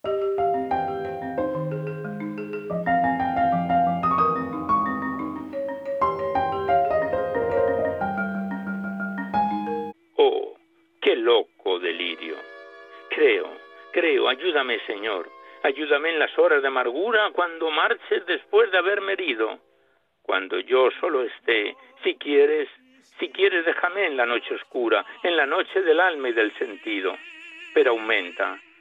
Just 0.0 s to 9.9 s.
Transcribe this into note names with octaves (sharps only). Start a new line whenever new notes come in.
G4 D#5
G4
G4 F5
C4
C5 G5
G4
C5
C4
D#4 C5
D#3
G#4
G#4
G#3
D#4
G#4
G#4
F3 D#5
C4 F5
C4 G#5
C4 G5
C4 F5
F3
C4 F5
F3
C4 D#6
C#6
A#4 D#6
C4
D#4
G#3 C#6
C4
C4
D#4
C#4
C#5
C#4
C#5
G4 C6
C#5
C#4 G5
G4
C#5 F5
G#4
D#5
C#4
C5
G#4
C#4 A#4
C5
A#4 C#5
C5
C#4
D#5
C#4
G3 G5
G3
G3
C#4
G3
G3
G3
C#4
G#3 G#5
D#4
A#4